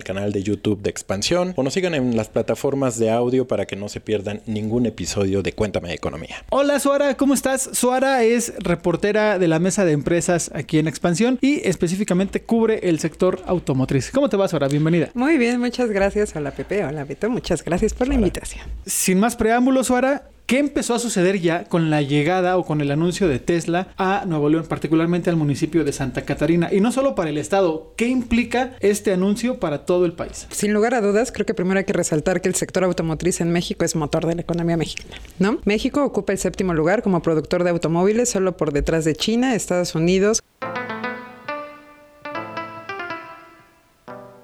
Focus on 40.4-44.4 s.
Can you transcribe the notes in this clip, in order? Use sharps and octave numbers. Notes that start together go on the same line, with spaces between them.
A2 F3 C4
B3
A3
B3
D4
D4
A2 F3 E4
E4
G4
F4
E4
B2 G3